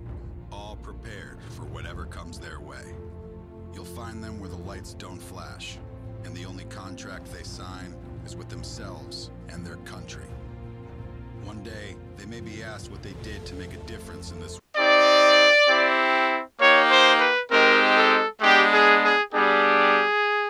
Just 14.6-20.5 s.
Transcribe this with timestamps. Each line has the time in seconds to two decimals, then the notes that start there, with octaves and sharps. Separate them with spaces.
14.76 C4 D#4 G4 D5
15.68 C4 E4 G4
16.58 A#3 D#4 G4 C#5
16.89 C5
17.20 B4
17.50 G#3 C4 D#4 G4 A#4
17.96 A4
18.41 G#3 B3 D4 G4
18.72 G#4
19.01 G#4
19.32 G3 B3 D4 G4 G#4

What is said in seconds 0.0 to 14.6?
all prepared for whatever comes their way. You'll find them where the lights don't flash, and the only contract they sign with themselves and their country. One day, they may be asked what they did to make a difference in this